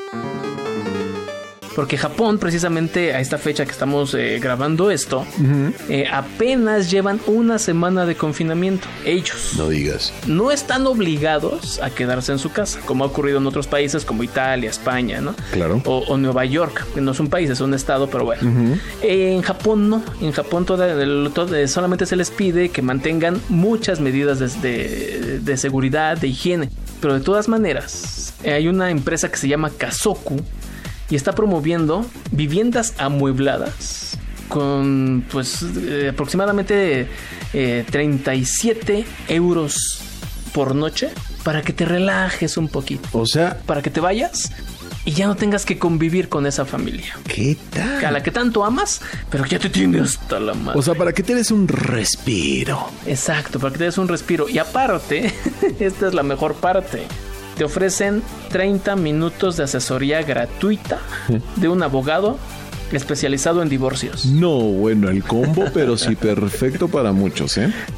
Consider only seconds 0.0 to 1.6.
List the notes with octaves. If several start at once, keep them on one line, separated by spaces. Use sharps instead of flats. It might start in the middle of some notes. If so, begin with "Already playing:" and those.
Already playing: G4
A#2
C#3
C#3
D3 G#4
C#3
G#4
A2 A4
G#2
G2 A#4
G#4
A4
G#4
D5